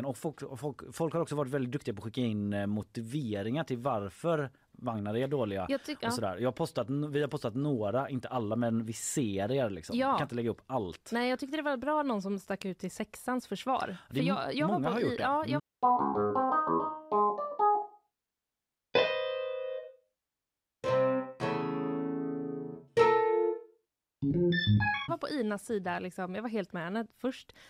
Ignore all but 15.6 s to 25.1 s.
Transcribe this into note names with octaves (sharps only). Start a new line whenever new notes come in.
B3
C#2
G#2
C4
D#4
E2
D#4
G#3
D5
G#4
B4 C5 D#5
C3 G3 C4
E2 C#3 A3
F4 A4 A#4
C#3
F3
A6
G#2
G#5
C#6